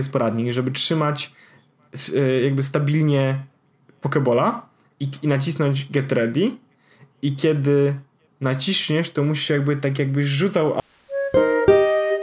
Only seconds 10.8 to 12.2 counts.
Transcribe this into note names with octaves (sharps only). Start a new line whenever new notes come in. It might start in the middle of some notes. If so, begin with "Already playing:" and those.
C#5
D#4 A#4 C5
G4 D#5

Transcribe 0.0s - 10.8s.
jest poradnik, żeby trzymać e, jakby stabilnie Pokebola i, i nacisnąć get ready. I kiedy naciśniesz, to musisz jakby tak jakbyś rzucał,